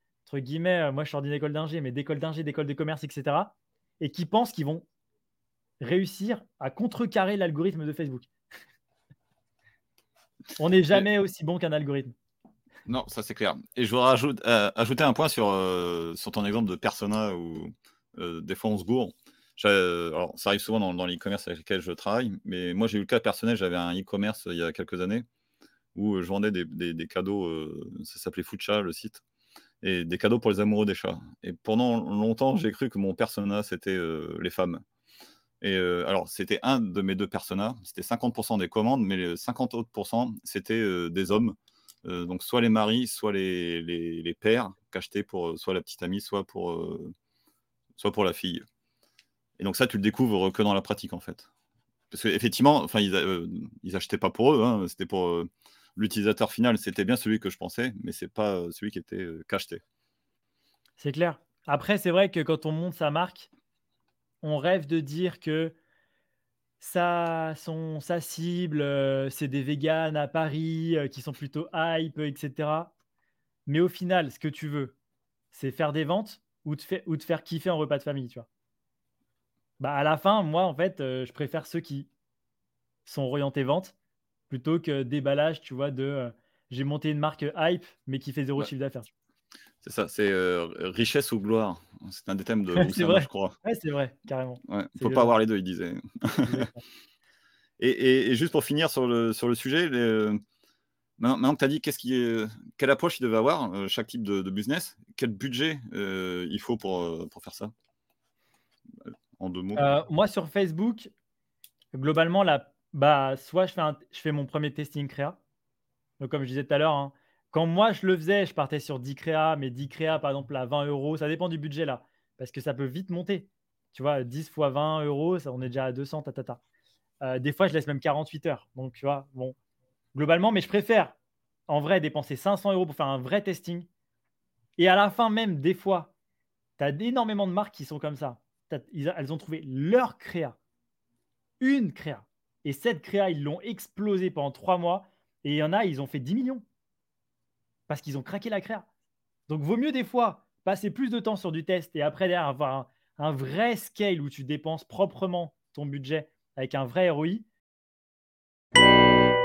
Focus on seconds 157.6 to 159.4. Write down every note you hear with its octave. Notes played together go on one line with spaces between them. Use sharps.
B1 B2 G3 B4 B6 F#7